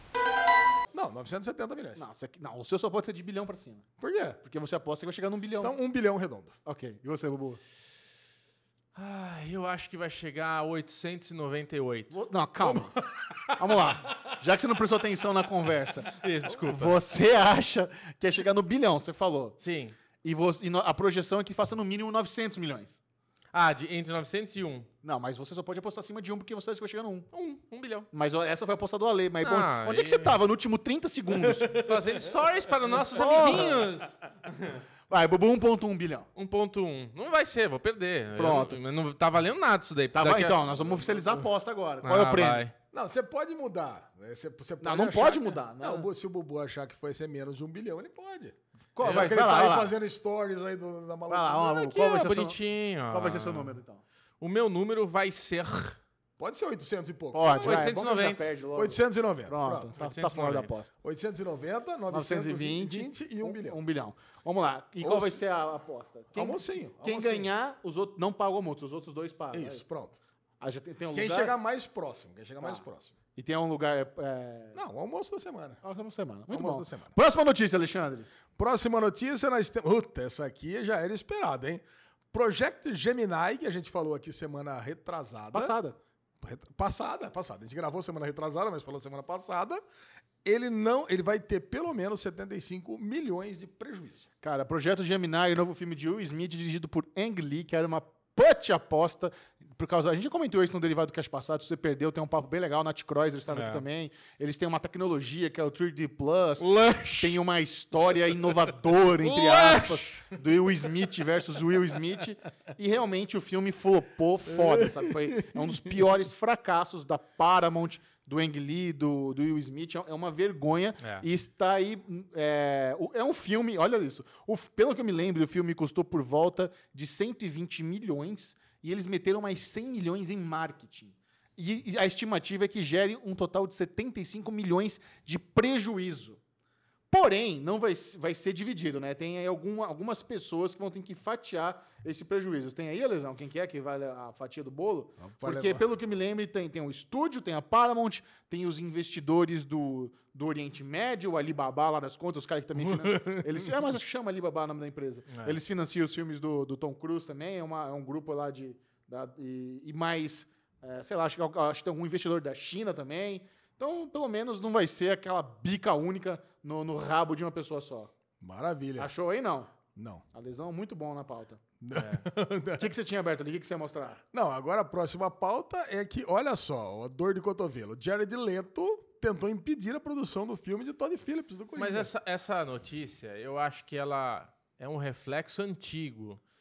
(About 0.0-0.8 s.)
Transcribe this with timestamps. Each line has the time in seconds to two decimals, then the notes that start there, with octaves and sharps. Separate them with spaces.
0.15 B4
0.25 G5
0.36 F5
0.47 B5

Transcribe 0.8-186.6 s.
Não, 970 milhões. Não, você, não, o seu só pode ser de bilhão pra cima. Por quê? Porque você aposta que vai chegar num bilhão. Então, um bilhão redondo. Ok. E você, Bubu? Ah, eu acho que vai chegar a 898. Vo- Não, calma. Vamos lá. Já que você não prestou atenção na conversa, Isso, desculpa. você acha que ia chegar no bilhão, você falou. Sim. E, você- e a projeção é que faça no mínimo 900 milhões. Ah, de, entre 900 e 1. Não, mas você só pode apostar acima de um porque você acha que vai chegar no um. Um, um bilhão. Mas essa foi a aposta do Ale. Mas bom, Ah, onde é que e- você tava no último 30 segundos? Fazendo stories para os nossos Porra! amiguinhos. Vai, Bubu, 1.1 bilhão. 1.1. Não vai ser, vou perder. Pronto. Eu não, não tá valendo nada isso daí. Tá, vai, a- então, nós vamos oficializar a aposta agora. Qual é Ah, o prêmio? vai. Não, você pode mudar. né? Você, você pode não achar pode que- mudar, né? Não, o Bu- se o Bubu achar que foi ser menos de um bilhão, ele pode. Qual, vai, que vai ele lá, tá vai aí lá. fazendo stories aí do, da Vai maluca. vamos lá, Bubu. Aqui, Qual vai, ó, ser seu, bonitinho. qual vai ser ó. seu número, então? O meu número vai ser... Pode ser 800 e pouco. Pode, vai. 890. Vamos que já perde logo. 890. Pronto, Pronto. Tá, tá fora da 890. aposta. 890, 920 920 e 1 bilhão. Um bilhão. Vamos lá. E Ou qual vai se- ser a aposta? Quem, Almocinho. quem almocinho. ganhar, os outros não pagam a multa, os outros dois pagam. Isso, pronto. Ah, já tem, tem um Quem lugar? chegar mais próximo. Quem chegar Tá. mais próximo. E tem um lugar... É... Não, o almoço da semana. Ah, uma semana. Muito Almoço bom. da semana. Próxima notícia, Alexandre. Próxima notícia, nós temos. Puta, essa aqui já era esperada, hein? Project Gemini, que a gente falou aqui semana retrasada. Passada. Passada, passada. A gente gravou semana retrasada, mas falou semana passada. Ele não. Ele vai ter pelo menos 75 milhões de prejuízo. Cara, Projeto Gemini, o novo filme de Will Smith, dirigido por Ang Lee, que era uma put aposta. Por causa, a gente já comentou isso no Derivado do Cash passado, se você perdeu, tem um papo bem legal, Nat Kreuzer estava É. aqui também. Eles têm uma tecnologia que é o 3D Plus. Lush. Tem uma história inovadora, entre Lush. aspas, do Will Smith versus Will Smith. E realmente o filme flopou foda, sabe? Foi é um dos piores fracassos da Paramount, do Ang Lee, do, do Will Smith. É uma vergonha. É. E está aí. É, é um filme, olha isso. O pelo que eu me lembro, o filme custou por volta de 120 milhões e eles meteram mais 100 milhões em marketing. E, e a estimativa é que gere um total de 75 milhões de prejuízo. Porém, não vai, vai ser dividido, né? Tem aí alguma- algumas pessoas que vão ter que fatiar esse prejuízo. Tem aí, Lesão, quem que é que vale a fatia do bolo? Vai Porque, levar. pelo que me lembro, tem, tem o estúdio, tem a Paramount, tem os investidores do, do Oriente Médio, o Alibaba lá das contas, os caras que também financiam. eles, é, mas acho que chama Alibaba o nome da empresa. É. Eles financiam os filmes do, do Tom Cruise também, é, uma- é um grupo lá de. da- e, e mais, é, sei lá, acho que, acho que tem algum investidor da China também. Então, pelo menos, não vai ser aquela bica única no, no rabo de uma pessoa só. Maravilha. Achou aí? Não. Não. A lesão é muito bom na pauta. O que, que você tinha aberto ali? O que, que você ia mostrar? Não, agora a próxima pauta é que, olha só, a dor de cotovelo. Jared Leto tentou impedir a produção do filme de Todd Phillips do Coringa. Mas essa, essa notícia, eu acho que ela é um reflexo antigo.